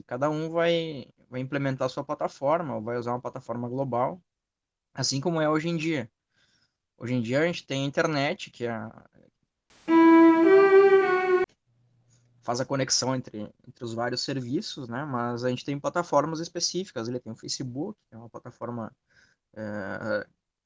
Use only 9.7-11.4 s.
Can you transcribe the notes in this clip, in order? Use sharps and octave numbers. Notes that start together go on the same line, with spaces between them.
E4
G4
F#4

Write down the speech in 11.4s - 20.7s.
faz a conexão entre, entre os vários serviços, né, mas a gente tem plataformas específicas. Ele tem o Facebook, que é uma plataforma é,